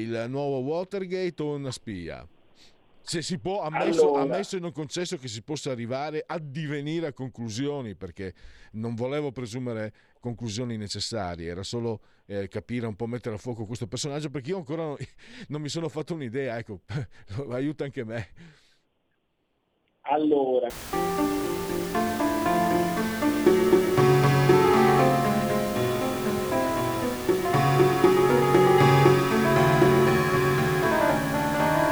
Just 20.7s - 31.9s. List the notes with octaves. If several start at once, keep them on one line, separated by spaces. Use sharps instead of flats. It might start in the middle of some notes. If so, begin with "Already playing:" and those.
F3 G4
D4
F3
F3
A3 F4
D4 E4
F3 F4
F3
A3
D4
F#3
F#3
C#3 F#4
C#3
F#3 A4
G#4
A3 G4
F#4
C4 F4
G#3
G#3
B2
C4
G#3
C4 E4
B2
B3
F#3
F4
C#3 F#4
F#3
F#3 G#4
G#4
B3 A#4
G#4
F#3 G#4
G4
C#3 G#4
F#3
A3
E4
D#2 F4
F#3
D#2
C#3
D#2
A3 E4
D#4
D4
D#2 C#4
D#2 D4
D4
D#2 D#4
E4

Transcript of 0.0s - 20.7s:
il nuovo Watergate o una spia? Se si può, ammesso, allora. ammesso e non concesso che si possa arrivare a divenire a conclusioni, perché non volevo presumere conclusioni necessarie, era solo eh, capire un po' mettere a fuoco questo personaggio, perché io ancora non, non mi sono fatto un'idea, ecco, aiuta anche me. Allora,